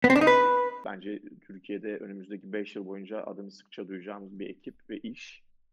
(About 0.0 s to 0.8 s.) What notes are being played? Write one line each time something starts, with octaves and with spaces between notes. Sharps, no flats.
B3
C4
D4
D#4
B4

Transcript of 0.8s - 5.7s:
Bence Türkiye'de önümüzdeki 5 yıl boyunca adını sıkça duyacağımız bir ekip ve iş.